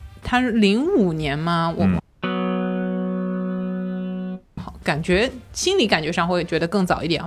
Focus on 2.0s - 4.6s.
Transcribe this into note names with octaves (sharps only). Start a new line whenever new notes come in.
F#3 B3